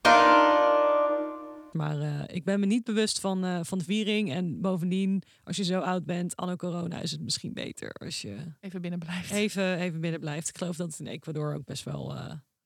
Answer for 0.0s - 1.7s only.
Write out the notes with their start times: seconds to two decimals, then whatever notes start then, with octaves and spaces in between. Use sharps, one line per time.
0.05 D4 D#4 F4 A#4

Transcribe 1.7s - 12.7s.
Maar eh, ik ben me niet bewust van, eh, van de viering. En bovendien, als je zo oud bent, anno corona, is het misschien beter als je Even binnen blijft. even, even binnen blijft. Ik geloof dat het in Ecuador ook best wel, eh,